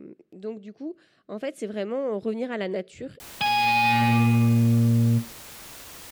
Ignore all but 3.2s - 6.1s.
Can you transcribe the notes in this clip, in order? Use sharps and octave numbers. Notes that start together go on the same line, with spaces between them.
A#2 G#5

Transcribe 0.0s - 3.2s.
donc, du coup, en fait, c'est vraiment revenir à la nature.